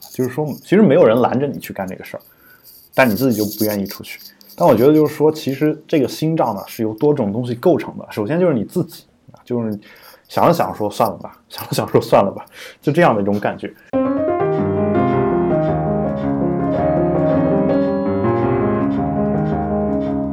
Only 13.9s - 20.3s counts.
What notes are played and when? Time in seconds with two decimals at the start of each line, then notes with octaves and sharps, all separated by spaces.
13.93 C4
14.05 C#4
14.17 D#4
14.28 F4
14.40 D#3 G4
14.58 G2
14.77 G#3
14.95 C3 F4
15.13 C2
15.31 F3
15.50 D#3 D#4
15.68 D#2
15.86 G#3
16.04 C#3 C#4
16.23 C#2
16.41 F3
16.59 C#3 F4
16.66 D#4
16.74 C#4
16.78 D#2 D#4
16.97 F3
17.15 D#3 C#4
17.21 D#4
17.29 C#4
17.33 F2 D#4
17.45 C#4
17.51 G3
17.69 G3 C#4
17.87 G3
18.06 G2
18.24 A#2
18.42 C2
18.61 G#3
18.79 C#3
18.98 D#2
19.16 G#3
19.34 D#3
19.52 D#2
19.70 G#3
19.88 C#3 D#4
20.06 C#2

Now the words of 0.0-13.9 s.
就是说其实没有人拦着你去干这个事儿，但你自己就不愿意出去。但我觉得就是说，其实这个心脏呢是由多种东西构成的。首先就是你自己，啊就是想了想说算了吧，想了想说算了吧，就这样的一种感觉。